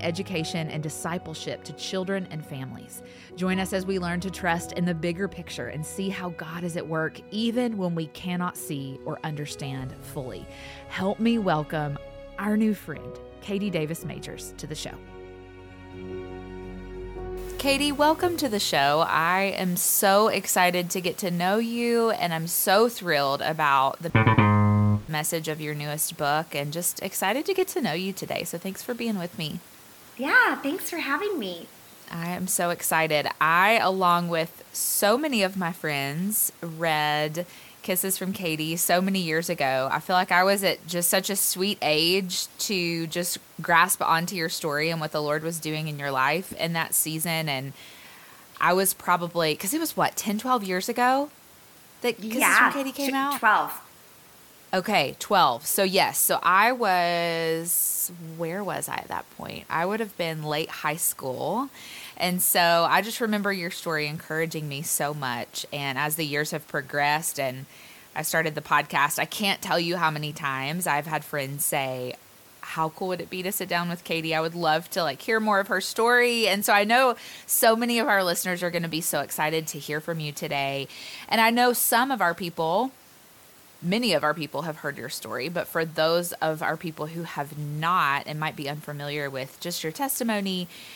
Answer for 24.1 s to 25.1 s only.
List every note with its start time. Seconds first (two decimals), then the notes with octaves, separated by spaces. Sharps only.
24.15 A2
24.26 A2
24.38 G#2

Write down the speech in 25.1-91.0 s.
message of your newest book and just excited to get to know you today. So, thanks for being with me. Yeah, thanks for having me. I am so excited. I, along with so many of my friends, read Kisses from Katie so many years ago. I feel like I was at just such a sweet age to just grasp onto your story and what the Lord was doing in your life in that season. And I was probably, because it was what, 10, 12 years ago that Kisses yeah, from Katie came out? 12. Okay, 12. So, yes. So, I was, where was I at that point? I would have been late high school. And so, I just remember your story encouraging me so much. And as the years have progressed and I started the podcast, I can't tell you how many times I've had friends say, how cool would it be to sit down with Katie? I would love to like hear more of her story. And so I know so many of our listeners are going to be so excited to hear from you today. And I know some of our people many of our people have heard your story, but for those of our people who have not and might be unfamiliar with just your testimony